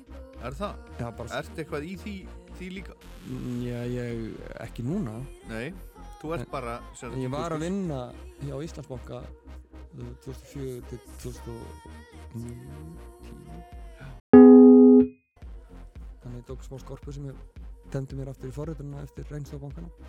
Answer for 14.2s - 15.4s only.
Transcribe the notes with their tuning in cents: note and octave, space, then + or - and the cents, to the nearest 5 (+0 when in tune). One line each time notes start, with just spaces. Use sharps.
B3 +40 G#4 +0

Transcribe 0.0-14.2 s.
Er það? já, bara, Ertu eitthvað í því, því líka? já, ég, ekki núna Nei, þú ert bara sem sagt, ég var að vinna hjá Íslandsbanka uh, 2004 til 2010